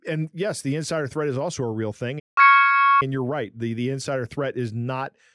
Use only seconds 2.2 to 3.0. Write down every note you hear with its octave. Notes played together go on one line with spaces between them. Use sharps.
C#6 F6 G#6 C#7